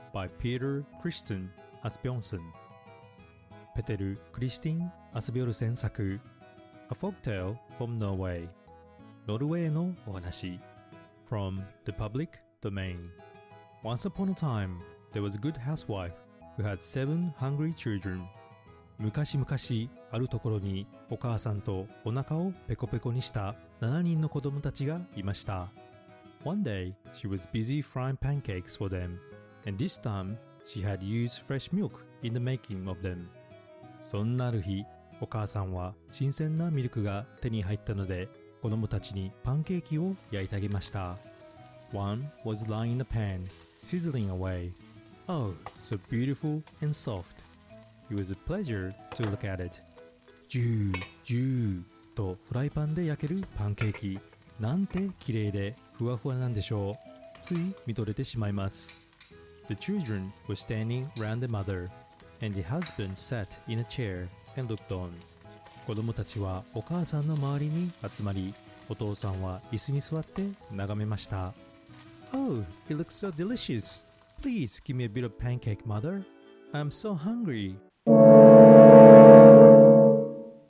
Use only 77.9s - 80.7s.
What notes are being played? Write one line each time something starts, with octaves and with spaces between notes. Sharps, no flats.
D3 E3 A3 A#3 A4 C#5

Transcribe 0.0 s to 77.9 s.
by Peter Christian Asbjornsen ペテル・クリスティン・アスビョルセン作 A Folktale from Norway ノルウェーのお話 From the Public Domain Once upon a time, there was a good housewife who had seven hungry children 昔々 あるところにお母さんとお腹をペコペコにした7人の子供たちがいました。One day, she was busy frying pancakes for them, and this time she had used fresh milk in the making of them. そんなある日、お母さんは新鮮なミルクが手に入ったので、子供たちにパンケーキを焼いてあげました。One was lying in the pan, sizzling away. Oh, so beautiful and soft. It was a pleasure to look at it. ジュー、ジューとフライパンで焼けるパンケーキ。なんて綺麗でふわふわなんでしょう。つい見とれてしまいます。The children were standing round the mother, and the husband sat in a chair and looked on. 子供たちはお母さんの周りに集まり、お父さんは椅子に座って眺めました。Oh, it looks so delicious. Please give me a bit of pancake, mother. I'm so hungry.